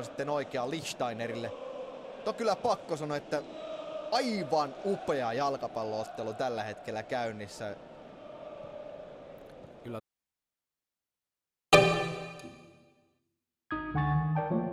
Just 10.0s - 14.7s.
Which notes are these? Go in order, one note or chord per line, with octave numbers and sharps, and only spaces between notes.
G4 D5 D6
G#1 D#4 D#6 G#6
C#2 D3 F#5 G#5 C#6 A6
D#3
A#4 D5 G5 A5
F3 A3 A#3 F4 C#5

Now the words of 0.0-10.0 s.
sitten oikeaan Lichtsteinerille. To kyllä pakko sanoa, että aivan upea jalkapalloottelu tällä hetkellä käynnissä. Kyllä